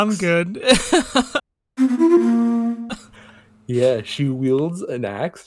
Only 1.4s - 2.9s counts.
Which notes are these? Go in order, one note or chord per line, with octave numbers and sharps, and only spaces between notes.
C4
B3
E4
F4
A#3